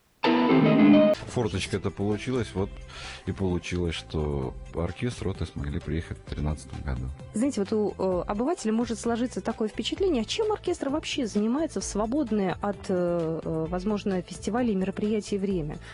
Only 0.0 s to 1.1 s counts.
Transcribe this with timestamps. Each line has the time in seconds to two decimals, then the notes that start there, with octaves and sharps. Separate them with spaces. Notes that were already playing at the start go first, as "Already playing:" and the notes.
0.24 B3 E4 A#4 B4 A5
0.49 D#3 C4 G4 A4
0.61 D#3 A3 C#4 A4 D#5
0.78 G#3 A3 D4
0.93 D#5